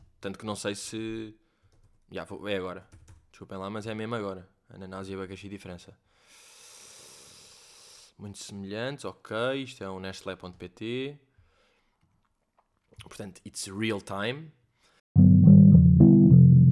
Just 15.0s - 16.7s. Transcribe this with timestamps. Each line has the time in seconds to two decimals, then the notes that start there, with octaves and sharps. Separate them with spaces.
15.16 G2 D3 F#3 B3
15.44 G#2 D#3 G3
15.72 E2 C#3 F3
16.00 D3 G3 B3 E4
16.29 F2 C3 F3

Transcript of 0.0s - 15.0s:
Tanto que não sei se. Já, vou, é agora. Desculpem lá, mas é mesmo agora. Ananás e abacaxi, diferença. Muito semelhantes, ok. Isto é um Nestlé.pt. Portanto, it's real time.